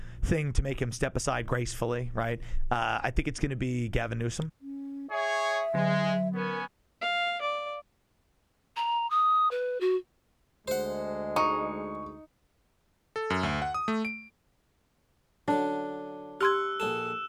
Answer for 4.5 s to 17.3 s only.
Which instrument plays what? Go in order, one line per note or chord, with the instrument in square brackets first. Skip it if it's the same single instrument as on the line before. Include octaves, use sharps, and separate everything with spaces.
[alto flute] C#4
[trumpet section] G#4 C#5 [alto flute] E5
[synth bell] D3 F#3 [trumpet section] G#3
[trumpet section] B3 C#4 G#5 [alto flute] A#4
[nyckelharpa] F5
D5
[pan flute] A#5
D#6
B4
F#4
[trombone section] D2 G#3 [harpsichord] C5 F#5
[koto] D#4 [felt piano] C#6
[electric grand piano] A4
F#2
D2
F#5
D#6
A3
D7
[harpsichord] D3 F#3 [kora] D4
[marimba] G4 C6 G#6 [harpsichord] F#5 [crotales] E6 F#6
[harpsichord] A#1 G#4 A4 [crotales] E7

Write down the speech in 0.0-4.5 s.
thing to make him step aside gracefully, right? Uh, I think it's going to be Gavin Newsom.